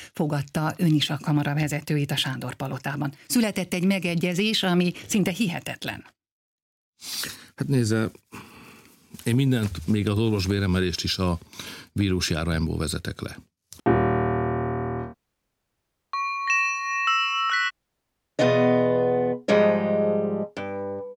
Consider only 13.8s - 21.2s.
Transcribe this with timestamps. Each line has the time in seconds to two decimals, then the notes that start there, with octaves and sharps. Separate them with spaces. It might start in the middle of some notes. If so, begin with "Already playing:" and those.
13.86 D#1
16.13 C#6
16.47 A#6 E7
17.07 E6
17.50 E6 F#6 B6
18.39 E2 G#2 B2 B3 F4 D#5
19.48 G#2 F3 G3 G#3 D#5
20.57 G2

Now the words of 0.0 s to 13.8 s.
fogadta ön is a kamara vezetőit a Sándor palotában. Született egy megegyezés, ami szinte hihetetlen. Hát nézze, én mindent, még az orvosbéremelést is a vírusjárványból vezetek le.